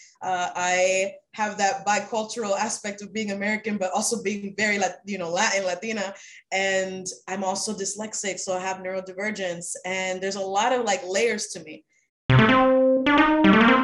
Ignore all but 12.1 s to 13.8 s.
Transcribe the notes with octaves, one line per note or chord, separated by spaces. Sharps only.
C3
A3
C4
D4
D#4
G3
A3
A#3
C4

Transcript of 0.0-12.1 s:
Uh, I have that bicultural aspect of being American, but also being very, you know, Latin, Latina. And I'm also dyslexic, so I have neurodivergence. And there's a lot of like layers to me